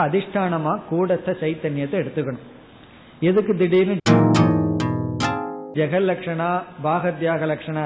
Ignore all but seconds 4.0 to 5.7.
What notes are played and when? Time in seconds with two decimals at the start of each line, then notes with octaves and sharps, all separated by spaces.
4.06 A#2 D#3 E3 F#3 G#3 A#3
4.34 E2 G#2 C#5 D#5 A5
4.80 B2
5.20 C4 G#4 F5 A5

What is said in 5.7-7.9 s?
ஜெகல் லட்சணா பாகத்யாக லட்சணா